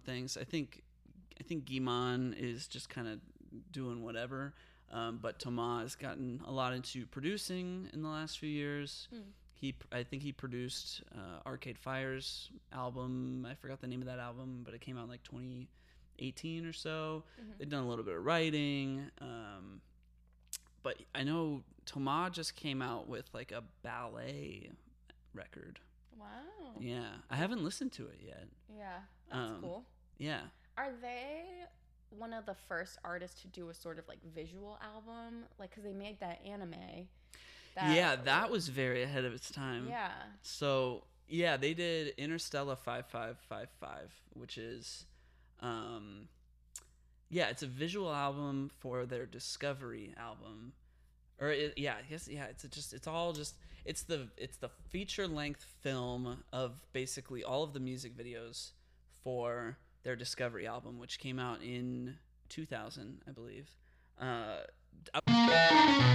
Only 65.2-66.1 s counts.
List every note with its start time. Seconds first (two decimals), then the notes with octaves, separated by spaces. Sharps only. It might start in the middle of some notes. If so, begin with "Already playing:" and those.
65.28 A#3
65.48 B4 E5
65.71 D4 D#4
65.88 C#4
66.00 B2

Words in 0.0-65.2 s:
things. I think I think Guy-Man is just kind of doing whatever. Um, but Thomas has gotten a lot into producing in the last few years. He, I think he produced uh, Arcade Fire's album. I forgot the name of that album, but it came out in like 2018 or so. They've done a little bit of writing. Um, but I know Thomas just came out with like a ballet record. Wow. Yeah, I haven't listened to it yet. Yeah. That's Um, cool. Yeah. Are they one of the first artists to do a sort of like visual album? Like, because they made that anime. That, yeah, that was very ahead of its time. Yeah. So yeah, they did Interstella five five five five, which is, um, yeah, it's a visual album for their Discovery album, or it, yeah, I guess yeah, it's just it's all just it's the it's the feature length film of basically all of the music videos for their Discovery album, which came out in 2000, I believe. Uh, I